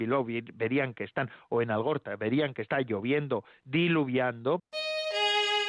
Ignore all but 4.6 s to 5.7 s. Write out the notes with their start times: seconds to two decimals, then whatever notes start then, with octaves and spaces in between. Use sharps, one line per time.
4.73 D#5
5.12 G#4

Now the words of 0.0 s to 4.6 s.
Bilbao verían que están, o en Algorta, verían que está lloviendo, diluviando,